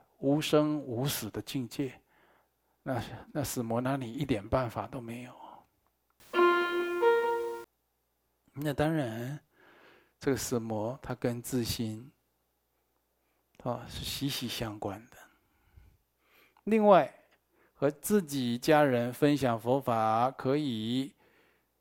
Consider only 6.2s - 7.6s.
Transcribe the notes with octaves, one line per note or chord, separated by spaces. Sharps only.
F4
A#4